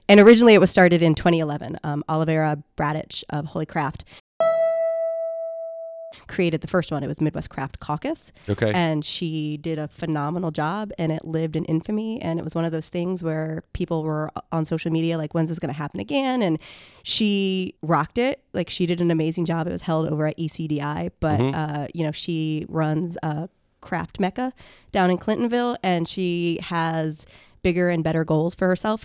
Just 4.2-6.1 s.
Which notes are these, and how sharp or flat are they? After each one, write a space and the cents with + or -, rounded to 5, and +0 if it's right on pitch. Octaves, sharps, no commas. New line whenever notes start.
E5 -5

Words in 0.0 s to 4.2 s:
And originally it was started in 2011. Um, Olivera Bratich of Wholly Craft